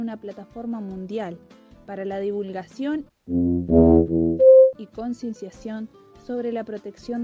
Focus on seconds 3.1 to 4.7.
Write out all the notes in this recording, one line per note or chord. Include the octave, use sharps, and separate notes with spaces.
F2
E2
E2
C5